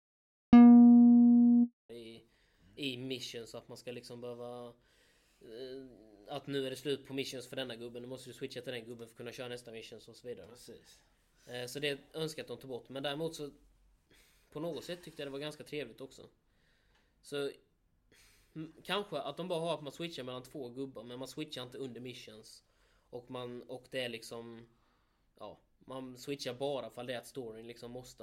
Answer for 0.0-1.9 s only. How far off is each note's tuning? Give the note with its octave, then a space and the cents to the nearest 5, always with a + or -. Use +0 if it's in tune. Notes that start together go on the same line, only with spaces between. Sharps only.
A#3 +45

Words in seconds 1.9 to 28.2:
i, i missions så att man ska liksom behöva... eh, Att nu är det slut på missions för denna gubben, nu måste du switcha till den gubben för att kunna köra nästa missions och så vidare. Precis. Eh, Så det önskar jag att de tog bort. Men däremot så... På något sätt tyckte jag det var ganska trevligt också. Så... Kanske att de bara har att man switchar mellan två gubbar men man switchar inte under missions. Och man... Och det är liksom... Ja. Man switchar bara för det är att storyn liksom måste